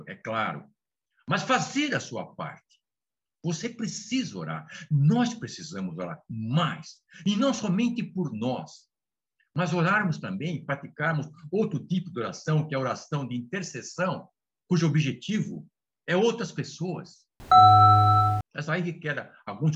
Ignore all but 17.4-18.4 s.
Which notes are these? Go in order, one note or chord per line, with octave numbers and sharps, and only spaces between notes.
G#2 F#5 E6